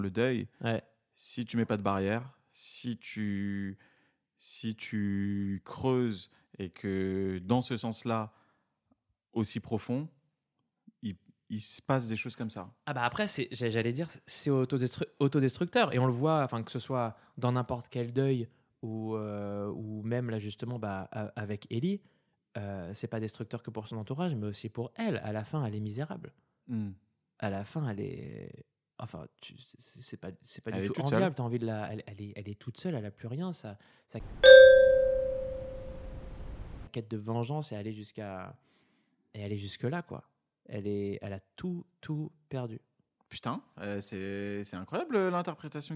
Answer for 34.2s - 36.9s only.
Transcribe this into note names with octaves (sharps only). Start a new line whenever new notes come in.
C5 C#5